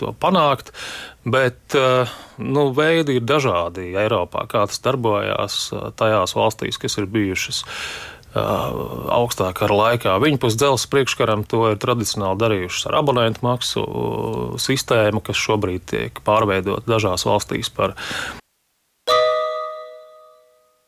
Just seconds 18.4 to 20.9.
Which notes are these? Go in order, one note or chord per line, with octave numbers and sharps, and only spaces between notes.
B4 D#5 D6 D#6 B6